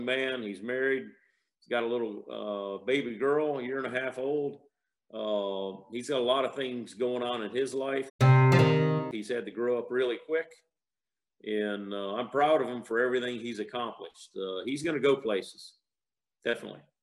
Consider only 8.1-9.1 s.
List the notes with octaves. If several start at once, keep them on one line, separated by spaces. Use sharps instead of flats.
C3
F3
D#3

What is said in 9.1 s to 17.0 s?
He's had to grow up really quick. And uh, I'm proud of him for everything he's accomplished. Uh, he's going to go places, definitely.